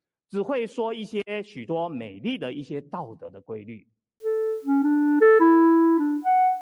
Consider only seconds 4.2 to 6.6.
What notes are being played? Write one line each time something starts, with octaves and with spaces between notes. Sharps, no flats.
A4
C#4
D4
A4
E4
D4
F#5